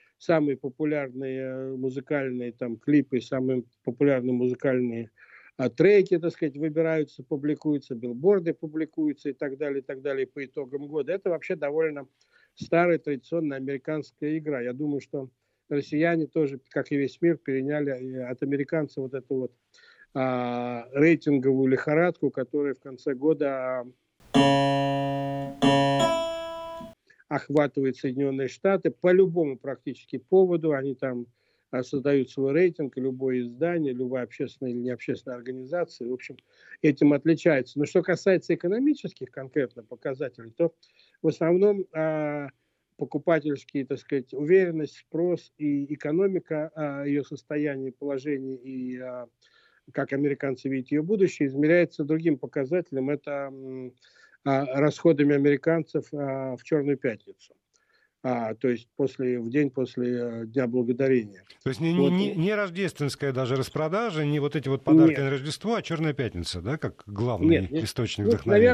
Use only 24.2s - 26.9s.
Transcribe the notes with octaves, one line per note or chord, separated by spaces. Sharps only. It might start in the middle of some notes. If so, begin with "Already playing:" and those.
C#3
C#3
E4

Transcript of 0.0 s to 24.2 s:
самые популярные э, музыкальные там клипы, самые популярные музыкальные а треки, так сказать, выбираются, публикуются, билборды публикуются и так далее, и так далее по итогам года. Это вообще довольно старая традиционная американская игра. Я думаю, что россияне тоже, как и весь мир, переняли от американцев вот эту вот а, рейтинговую лихорадку, которая в конце года